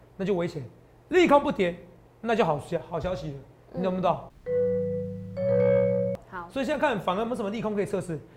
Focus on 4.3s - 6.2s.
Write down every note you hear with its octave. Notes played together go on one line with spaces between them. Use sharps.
G#2 D#3 F#3 B4
A#2 F#3 C#5
B4
C#5